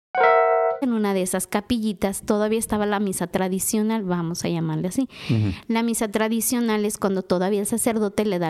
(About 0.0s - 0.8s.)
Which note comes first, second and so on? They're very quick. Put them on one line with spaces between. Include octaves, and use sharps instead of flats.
F#5 C5 A#4 E5